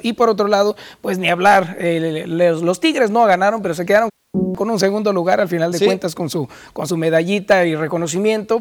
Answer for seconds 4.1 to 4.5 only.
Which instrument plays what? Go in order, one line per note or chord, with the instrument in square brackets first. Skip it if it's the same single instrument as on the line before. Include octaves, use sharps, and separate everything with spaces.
[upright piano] F#3